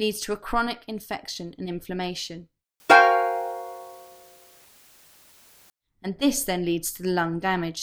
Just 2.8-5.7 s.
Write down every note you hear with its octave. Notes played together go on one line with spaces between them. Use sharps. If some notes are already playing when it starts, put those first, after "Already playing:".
F#4 A#4 C5 F5 G5 G#5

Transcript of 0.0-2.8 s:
leads to a chronic infection and inflammation.